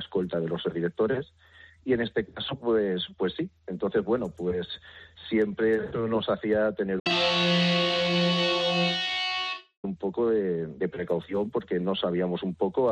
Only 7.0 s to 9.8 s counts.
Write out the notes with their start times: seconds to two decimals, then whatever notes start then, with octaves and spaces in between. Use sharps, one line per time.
7.06 F3 F#4 E5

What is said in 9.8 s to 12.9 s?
un poco de, precaución porque no sabíamos un poco